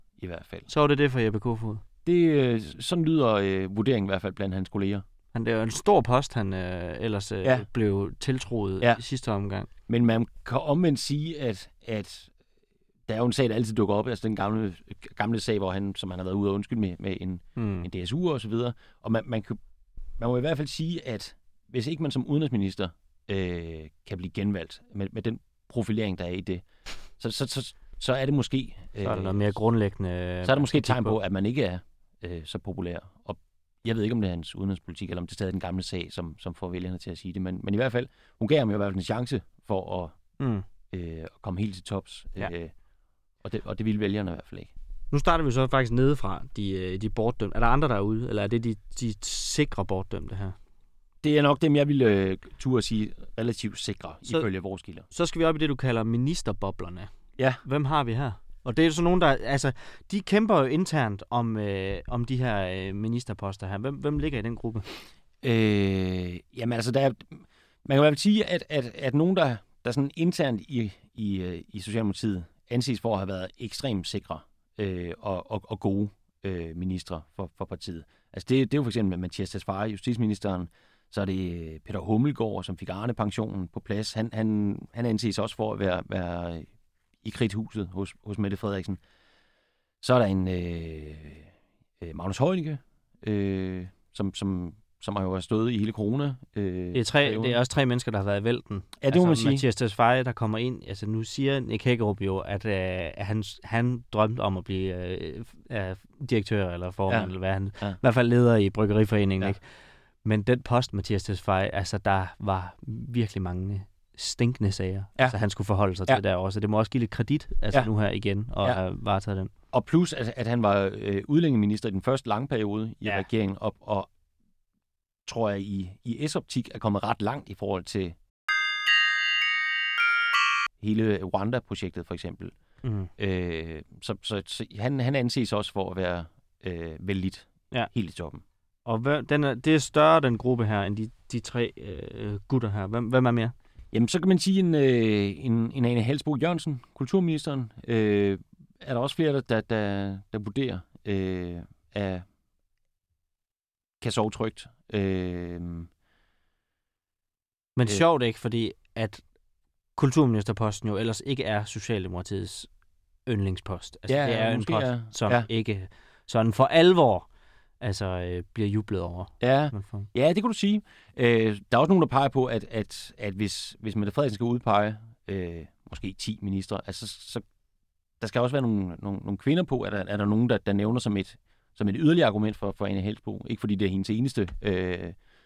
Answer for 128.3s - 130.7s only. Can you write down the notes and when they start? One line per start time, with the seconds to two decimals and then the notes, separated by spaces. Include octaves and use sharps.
128.49 D#6 G6 G#6 C7
128.86 G#6 A#6 B6 F7 F#7
129.42 C#7
129.98 F6 D7
130.33 C#6 D6 B6 E7 F#7 G7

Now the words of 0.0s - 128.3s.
i hvert fald. Så var det det for Jeppe Kofod. Det, øh, sådan lyder øh, vurderingen i hvert fald blandt hans kolleger. Han, det er jo en stor post, han øh, ellers øh, ja. Blev tiltroet ja. i sidste omgang. Men man kan omvendt sige, at, at der er jo en sag, der altid dukker op, altså den gamle, gamle sag, hvor han, som han har været ude og undskylde med, med en, Mm. en DSU og så videre. Og man, man, kan, man må i hvert fald sige, at hvis ikke man som udenrigsminister øh, kan blive genvalgt med, med den profilering, der er i det, så, så, så, så er det måske... Så er der noget mere grundlæggende... så er det måske et tegn på, at man ikke er øh, så populær. Og jeg ved ikke, om det er hans udenrigspolitik, eller om det er stadig den gamle sag, som, som får vælgerne til at sige det. Men, men i hvert fald, hun gav ham jo i hvert fald en chance for at, Mm. øh, at komme helt til tops. Ja. Øh, og, det, og det ville vælgerne i hvert fald ikke. Nu starter vi så faktisk nedefra, de, øh, de bortdømte. Er der andre derude, eller er det de, de sikre bortdømte her? Det er nok dem, jeg ville øh, turde sige relativt sikre, Så- ifølge vores kilder. Så skal vi op i det, du kalder ministerboblerne. Ja. Hvem har vi her? Og det er så nogen, der... Altså, de kæmper jo internt om, øh, om de her øh, ministerposter her. Hvem, hvem ligger i den gruppe? Øh, jamen altså, der er, man kan i hvert fald sige, at, at, at nogen, der, der sådan internt i, i, øh, i Socialdemokratiet anses for at have været ekstremt sikre øh, og, og, og gode øh, ministre for, for partiet. Altså det, det er jo for eksempel Mathias Tesfaye, justitsministeren, så er det Peter Hummelgaard, som fik Arne-pensionen på plads. Han, han, han anses også for at være, være i kridthuset hos, hos Mette Frederiksen. Så er der en øh, øh, Magnus Heunicke, øh, som, som, som har jo stået i hele corona. Øh, Det er, tre, perioden. det er også tre mennesker, der har været i vælten. Ja, det må man sige. Mathias Tesfaye, der kommer ind. Altså, nu siger Nick Hækkerup jo, at, øh, han, han drømte om at blive øh, øh, direktør eller formand, Ja. eller hvad han... Ja. I hvert fald leder i Bryggeriforeningen, ja. ikke? Men den post, Mathias Tesfaye, altså, der var virkelig mange stinkende sager, Ja. ja. så han skulle forholde sig Ja. til derovre. Så det må også give lidt kredit, altså Ja. nu her igen, og Ja. have varetaget den. Og plus, at, at han var øh, udlændingeminister i den første lange periode i ja. Regeringen, og, og tror jeg i, i S-optik er kommet ret langt i forhold til